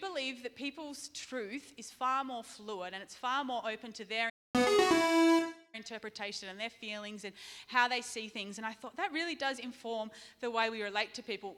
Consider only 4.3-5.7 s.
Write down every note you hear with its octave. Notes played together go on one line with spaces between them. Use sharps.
B3
G#4
F#4
E4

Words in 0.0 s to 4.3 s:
believe that people's truth is far more fluid and it's far more open to their